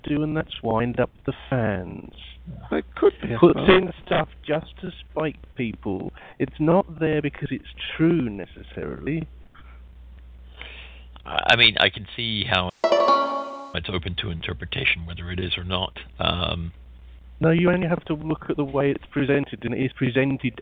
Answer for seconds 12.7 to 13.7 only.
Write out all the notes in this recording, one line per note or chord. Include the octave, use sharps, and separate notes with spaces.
E5
D5
C#5
C#4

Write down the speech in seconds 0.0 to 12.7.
do, and that's wind up the fans. It could be. Puts in stuff just to spike people. It's not there because it's true necessarily. I mean, I can see how